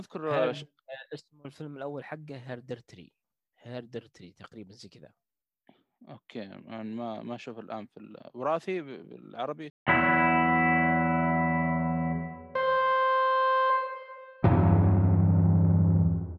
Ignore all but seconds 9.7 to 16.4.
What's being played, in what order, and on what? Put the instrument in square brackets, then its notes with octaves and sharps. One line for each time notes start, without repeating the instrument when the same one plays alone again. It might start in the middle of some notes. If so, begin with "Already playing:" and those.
[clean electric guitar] E2 F#3 E4
[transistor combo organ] C5
[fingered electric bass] E2 G2 E3 F#3